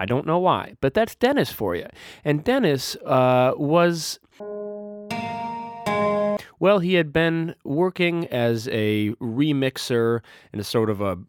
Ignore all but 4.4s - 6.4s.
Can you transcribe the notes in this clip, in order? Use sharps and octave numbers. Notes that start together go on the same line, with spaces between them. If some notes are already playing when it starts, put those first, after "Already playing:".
Already playing: G#3
A#3
G#3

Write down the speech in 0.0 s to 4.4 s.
don't know why, but that's Denniz for you. And Denniz uh, was,